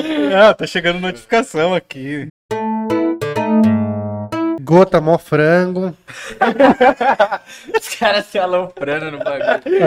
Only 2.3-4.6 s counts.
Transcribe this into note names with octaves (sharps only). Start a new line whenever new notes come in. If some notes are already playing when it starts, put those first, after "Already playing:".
A3
B3 E4
D3
A3 D#4
G#2
E4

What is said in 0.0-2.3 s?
Ah, tá chegando notificação aqui.